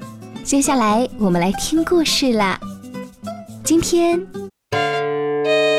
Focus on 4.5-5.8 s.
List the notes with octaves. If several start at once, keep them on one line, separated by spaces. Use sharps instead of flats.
D3 F5
D#5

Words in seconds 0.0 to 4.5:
接下来我们来听故事啦。今天